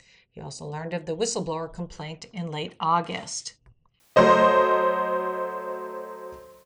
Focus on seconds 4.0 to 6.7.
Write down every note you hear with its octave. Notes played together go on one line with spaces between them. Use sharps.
F#3 A3 C5 D#5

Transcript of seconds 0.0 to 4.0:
He also learned of the whistleblower complaint in late August.